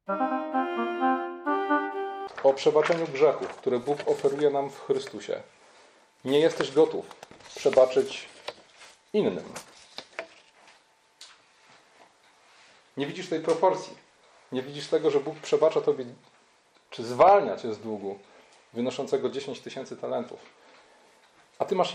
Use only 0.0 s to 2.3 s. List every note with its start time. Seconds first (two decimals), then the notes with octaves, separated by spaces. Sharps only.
0.09 G3 D#4
0.20 C4
0.31 C4
0.54 C4 F4
0.77 A#3
1.00 C4
1.46 D4 G4
1.70 D4
1.93 G4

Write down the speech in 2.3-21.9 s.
o przebaczeniu grzechów, które Bóg oferuje nam w Chrystusie, nie jesteś gotów przebaczyć innym. Nie widzisz tej proporcji. Nie widzisz tego, że Bóg przebacza tobie, czy zwalnia cię z długu wynoszącego 10 tysięcy talentów. A ty masz